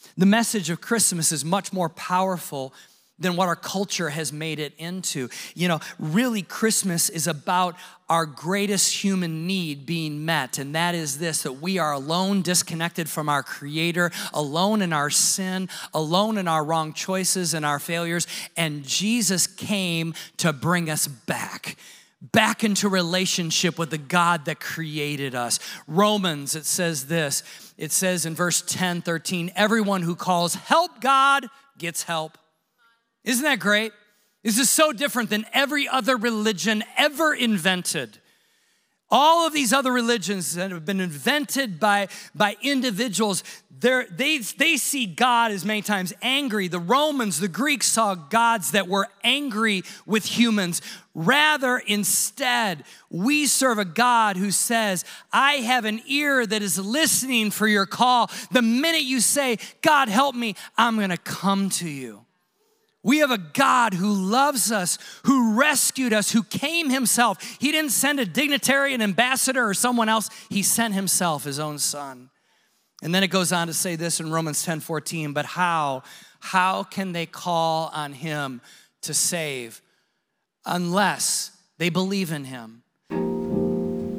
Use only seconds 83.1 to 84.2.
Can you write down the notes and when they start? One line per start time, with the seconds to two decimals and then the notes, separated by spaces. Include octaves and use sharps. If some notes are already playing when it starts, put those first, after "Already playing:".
Already playing: F3 A#3 D#4 G4
83.50 F3 A#3 D#4 G4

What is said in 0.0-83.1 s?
The message of Christmas is much more powerful than what our culture has made it into. You know, really, Christmas is about our greatest human need being met, and that is this that we are alone, disconnected from our Creator, alone in our sin, alone in our wrong choices and our failures, and Jesus came to bring us back back into relationship with the God that created us. Romans, it says this it says in verse 10 13, everyone who calls help God gets help. Isn't that great? This is so different than every other religion ever invented. All of these other religions that have been invented by, by individuals, they they see God as many times angry. The Romans, the Greeks saw gods that were angry with humans. Rather, instead, we serve a God who says, I have an ear that is listening for your call. The minute you say, God, help me, I'm gonna come to you. We have a God who loves us, who rescued us, who came himself. He didn't send a dignitary, an ambassador, or someone else. He sent himself, his own son. And then it goes on to say this in Romans 10 14, but how? How can they call on him to save unless they believe in him?